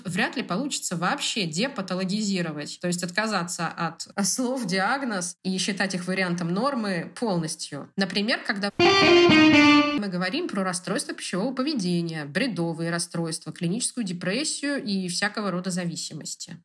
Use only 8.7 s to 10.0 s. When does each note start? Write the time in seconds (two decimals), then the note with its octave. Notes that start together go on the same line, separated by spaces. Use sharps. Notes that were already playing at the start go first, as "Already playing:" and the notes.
8.80 F4
8.85 G4
9.03 D#4
9.08 F4
9.30 D#4
9.53 D4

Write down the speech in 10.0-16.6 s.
мы говорим про расстройство пищевого поведения, бредовые расстройства, клиническую депрессию и всякого рода зависимости.